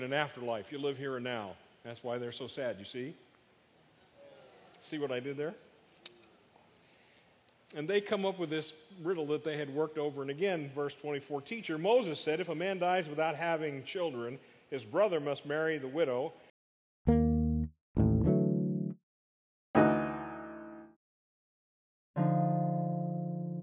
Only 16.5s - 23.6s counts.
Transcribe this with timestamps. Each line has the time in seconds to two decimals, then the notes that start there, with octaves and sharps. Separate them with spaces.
17.07 D#2 A#3
17.97 A1 D#2 A2
18.25 D3 E3 F#3 A3
19.75 D2 E3 D#4 F#4
22.16 D3 F3 D#4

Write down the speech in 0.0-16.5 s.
an afterlife. You live here and now. That's why they're so sad, you see? See what I did there? And they come up with this riddle that they had worked over. And again, verse 24 Teacher, Moses said, If a man dies without having children, his brother must marry the widow